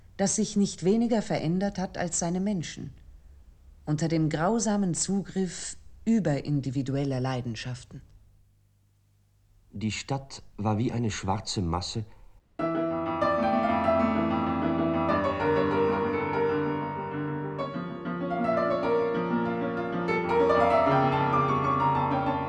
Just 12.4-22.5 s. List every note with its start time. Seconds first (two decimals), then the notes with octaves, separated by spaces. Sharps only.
12.59 E3 E5
12.75 E3
12.90 F2
13.06 F2
13.21 F2 D5
13.38 A3
13.43 G5
13.53 A3
13.63 F5
13.68 F2
13.83 F2 E5
13.99 A3
14.15 E3
14.30 F2
14.46 F2
14.62 E3
14.78 E3
14.93 F2
15.09 G2 D5
15.24 G3 C#5
15.40 D3 A#4
15.55 G2 C#5
15.71 G3 A#4
15.87 G2
15.92 A#4
16.03 G2
16.13 A4
16.18 D3
16.33 G3 A#4
16.49 D3
16.65 G2
16.80 G2
16.96 G3
17.11 D3
17.27 D3
17.42 G3
17.58 C#4 C#5
17.74 F3
17.89 F3
18.05 F3
18.21 C#4
18.30 F5
18.37 A#2
18.44 E5
18.52 F4 D5
18.67 C#4 C#5
18.83 C#4 A#4
18.99 F4
19.14 F3
19.30 A#2
19.45 F4
19.61 C#4
19.77 F4
19.92 F3
20.08 G3 A4
20.24 F2
20.29 A#4
20.39 C#4
20.49 D5
20.55 F2
20.60 F5
20.70 F2 E5
20.86 C#3
20.91 G5
21.02 F2
21.12 A5
21.17 F2
21.32 C#3 D6
21.48 G3 C#6
21.64 C#4 C#6
21.79 C#3 A#5
21.95 F2 A5
22.11 C#4 G5
22.26 C#4 A5